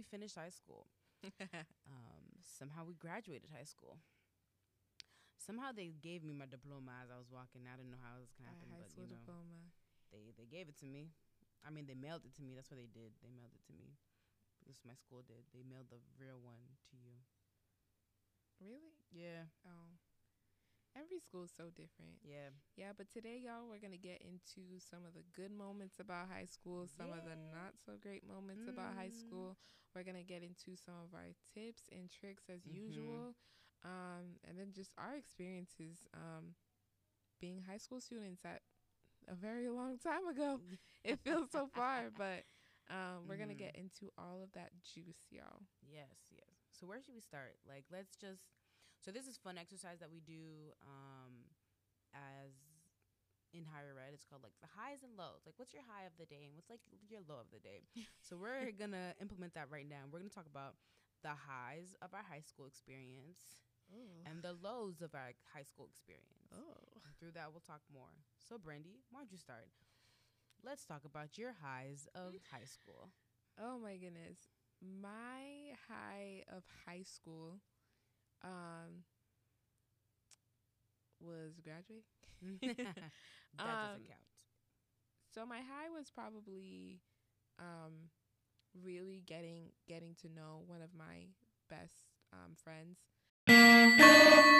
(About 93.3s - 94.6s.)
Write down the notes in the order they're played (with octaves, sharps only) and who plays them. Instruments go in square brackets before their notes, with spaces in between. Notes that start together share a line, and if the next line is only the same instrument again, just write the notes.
[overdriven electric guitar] A#3 [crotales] B6
[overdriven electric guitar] D4 D#4 [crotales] C#6 A6 B6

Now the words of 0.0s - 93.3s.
finished high school. um, somehow we graduated high school. Somehow they gave me my diploma as I was walking. I didn't know how it was gonna happen, high but school you know, diploma. they they gave it to me. I mean, they mailed it to me. That's what they did. They mailed it to me because my school did. They mailed the real one to you. Really? Yeah, Oh. Every school is so different. yeah. Yeah, but today, y'all, we're gonna get into some of the good moments about high school, some of the not so great moments about high Mm. school. We're gonna get into some of our tips and tricks as Mhm. usual, um, and then just our experiences um, being high school students at a very long time ago. it feels so far, but um, we're gonna Mhm. get into all of that juice, y'all. Yes, yes. So where should we start? Like, let's just. So this is fun exercise that we do um, as in higher ed. It's called like the highs and lows. Like, what's your high of the day and what's like your low of the day? so we're gonna implement that right now. We're gonna talk about the highs of our high school experience and the lows of our high school experience. oh. Through that, we'll talk more. So, Brandy, why don't you start? Let's talk about your highs of high school. Oh my goodness. My high of high school um was graduating. that doesn't Um, count. So my high was probably um really getting getting to know one of my best um, friends,